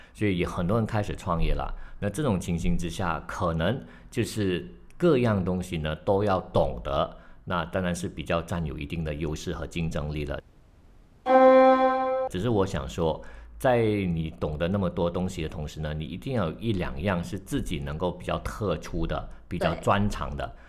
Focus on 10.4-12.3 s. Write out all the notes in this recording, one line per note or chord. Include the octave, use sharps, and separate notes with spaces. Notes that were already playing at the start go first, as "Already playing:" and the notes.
C4